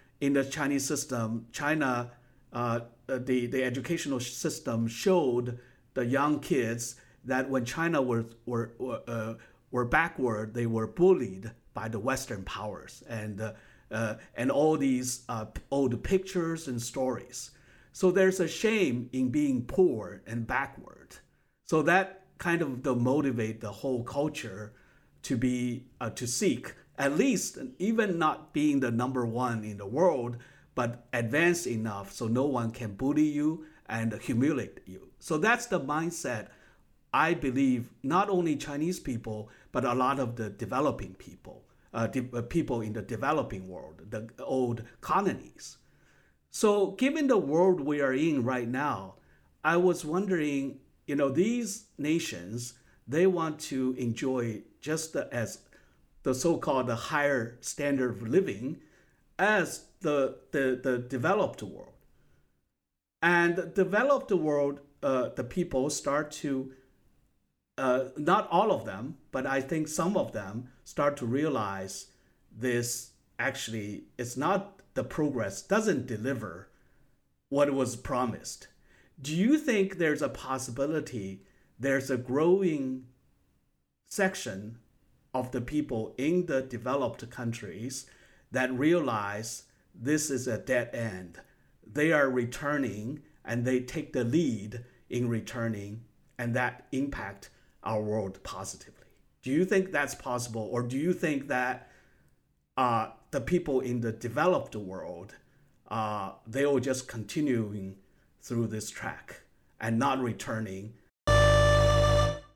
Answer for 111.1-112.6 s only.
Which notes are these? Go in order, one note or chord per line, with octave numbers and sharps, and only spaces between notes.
G#1 D5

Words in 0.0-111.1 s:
in the Chinese system, China, uh, the the educational system showed the young kids that when China were were were, uh, were backward, they were bullied by the Western powers and uh, uh, and all these uh, old pictures and stories. So there's a shame in being poor and backward. So that kind of the motivate the whole culture to be uh, to seek at least even not being the number one in the world, but advanced enough so no one can bully you and humiliate you. So that's the mindset I believe not only Chinese people but a lot of the developing people, uh, de- uh, people in the developing world, the old colonies. So, given the world we are in right now, I was wondering, you know, these nations, they want to enjoy just the, as the so-called the higher standard of living as the, the, the developed world. And the developed world, uh, the people start to, uh, not all of them, but I think some of them start to realize this actually, it's not the progress doesn't deliver what was promised. Do you think there's a possibility there's a growing section of the people in the developed countries that realize this is a dead end? They are returning and they take the lead in returning, and that impact our world positively. Do you think that's possible, or do you think that uh, the people in the developed world, uh, they will just continuing through this track and not returning.